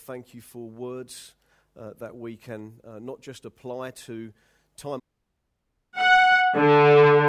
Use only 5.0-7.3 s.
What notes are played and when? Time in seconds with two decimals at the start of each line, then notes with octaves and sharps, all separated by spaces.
5.98 F#5
6.56 D3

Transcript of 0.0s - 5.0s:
to thank you for words uh, that we can uh, not just apply to time